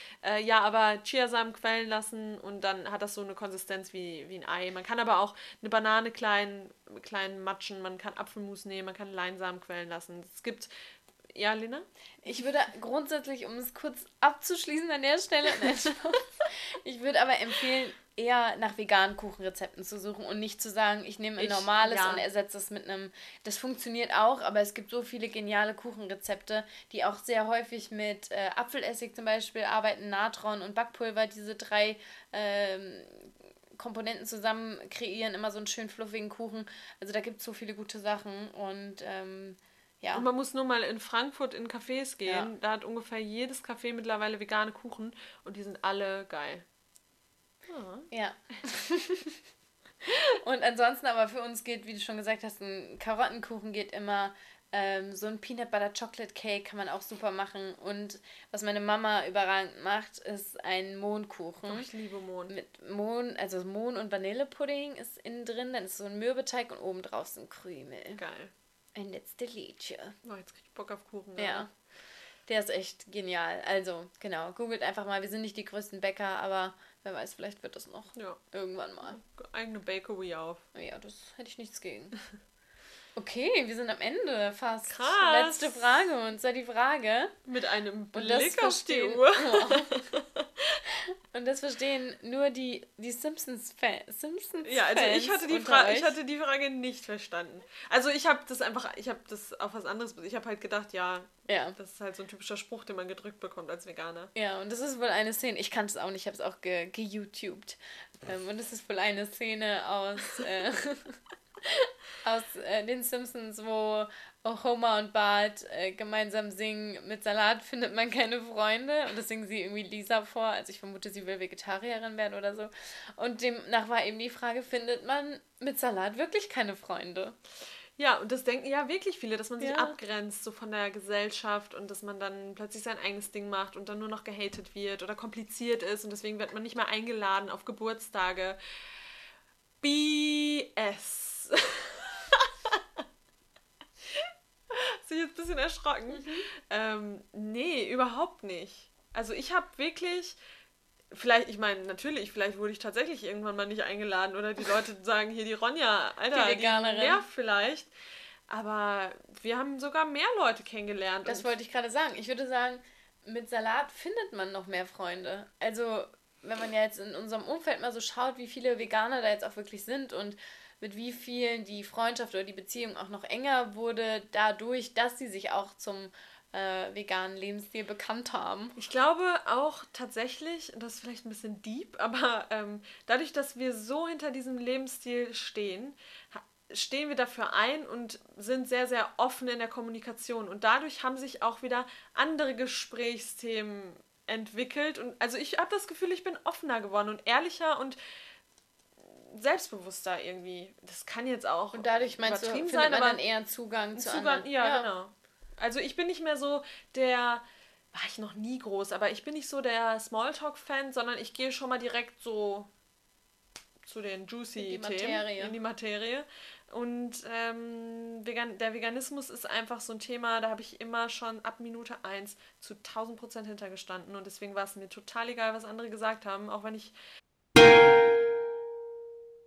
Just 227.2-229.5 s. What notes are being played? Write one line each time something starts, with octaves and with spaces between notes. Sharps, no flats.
A#4 F5 G5 G#5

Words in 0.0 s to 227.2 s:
Äh, ja, aber Chiasamen quellen lassen und dann hat das so eine Konsistenz wie, wie ein Ei. Man kann aber auch eine Banane klein, klein matschen, man kann Apfelmus nehmen, man kann Leinsamen quellen lassen. Es gibt ja, Lena? Ich würde grundsätzlich, um es kurz abzuschließen an der Stelle, ich würde aber empfehlen, eher nach veganen Kuchenrezepten zu suchen und nicht zu sagen, ich nehme ein ich, normales ja. und ersetze es mit einem. Das funktioniert auch, aber es gibt so viele geniale Kuchenrezepte, die auch sehr häufig mit äh, Apfelessig zum Beispiel arbeiten, Natron und Backpulver, diese drei ähm, Komponenten zusammen kreieren, immer so einen schön fluffigen Kuchen. Also da gibt es so viele gute Sachen und ähm, ja. Und man muss nur mal in Frankfurt in Cafés gehen. Ja. Da hat ungefähr jedes Café mittlerweile vegane Kuchen und die sind alle geil. Ja. und ansonsten aber für uns geht, wie du schon gesagt hast, ein Karottenkuchen geht immer. Ähm, so ein Peanut Butter Chocolate Cake kann man auch super machen. Und was meine Mama überragend macht, ist ein Mohnkuchen. Oh, ich liebe Mohn. Mit Mohn, also Mohn und Vanillepudding ist innen drin, dann ist so ein Mürbeteig und oben drauf ein Krümel. Geil. Ein letzte Liedchen. Oh, jetzt krieg ich Bock auf Kuchen. Ja. ja. Der ist echt genial. Also, genau, googelt einfach mal. Wir sind nicht die größten Bäcker, aber wer weiß, vielleicht wird das noch ja. irgendwann mal. Eigene Bakery auf. Ja, das hätte ich nichts gegen. Okay, wir sind am Ende fast. Krass. Letzte Frage und zwar die Frage. Mit einem Blick auf die Uhr. Oh. Und das verstehen nur die, die Simpsons-Fans. Simpsons ja, also ich hatte, die Frage, ich hatte die Frage nicht verstanden. Also ich habe das einfach, ich habe das auf was anderes, ich habe halt gedacht, ja, ja, das ist halt so ein typischer Spruch, den man gedrückt bekommt als Veganer. Ja, und das ist wohl eine Szene, ich kann es auch nicht, ich habe es auch ge-YouTubed. Ähm, und das ist wohl eine Szene aus... Äh, aus äh, den Simpsons, wo Homer und Bart äh, gemeinsam singen, mit Salat findet man keine Freunde. Und das singen sie irgendwie Lisa vor. Also ich vermute, sie will Vegetarierin werden oder so. Und demnach war eben die Frage, findet man mit Salat wirklich keine Freunde? Ja, und das denken ja wirklich viele, dass man sich ja. abgrenzt so von der Gesellschaft und dass man dann plötzlich sein eigenes Ding macht und dann nur noch gehatet wird oder kompliziert ist und deswegen wird man nicht mehr eingeladen auf Geburtstage. BS. Du jetzt ein bisschen erschrocken? Mhm. Ähm, nee, überhaupt nicht. Also ich habe wirklich, vielleicht, ich meine, natürlich, vielleicht wurde ich tatsächlich irgendwann mal nicht eingeladen oder die Leute sagen hier die Ronja, Alter, die, die nervt vielleicht. Aber wir haben sogar mehr Leute kennengelernt. Das wollte ich gerade sagen. Ich würde sagen, mit Salat findet man noch mehr Freunde. Also, wenn man ja jetzt in unserem Umfeld mal so schaut, wie viele Veganer da jetzt auch wirklich sind und mit wie vielen die Freundschaft oder die Beziehung auch noch enger wurde, dadurch, dass sie sich auch zum äh, veganen Lebensstil bekannt haben. Ich glaube auch tatsächlich, das ist vielleicht ein bisschen deep, aber ähm, dadurch, dass wir so hinter diesem Lebensstil stehen, stehen wir dafür ein und sind sehr, sehr offen in der Kommunikation. Und dadurch haben sich auch wieder andere Gesprächsthemen entwickelt. Und also ich habe das Gefühl, ich bin offener geworden und ehrlicher und selbstbewusster irgendwie. Das kann jetzt auch und dadurch meinst du, findet sein, man dann eher Zugang zu Zugang, anderen. Ja, ja, genau. Also ich bin nicht mehr so der, war ich noch nie groß, aber ich bin nicht so der Smalltalk-Fan, sondern ich gehe schon mal direkt so zu den juicy in Themen, in die Materie. Und ähm, vegan, der Veganismus ist einfach so ein Thema, da habe ich immer schon ab Minute 1 zu 1000 Prozent hintergestanden. Und deswegen war es mir total egal, was andere gesagt haben, auch wenn ich